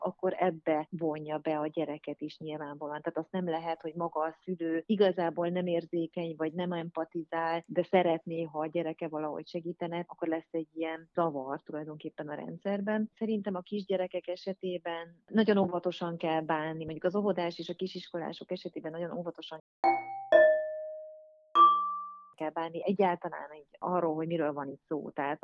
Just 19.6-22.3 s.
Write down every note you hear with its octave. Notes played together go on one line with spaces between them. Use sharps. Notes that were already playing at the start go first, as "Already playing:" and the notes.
G5
D#5
D6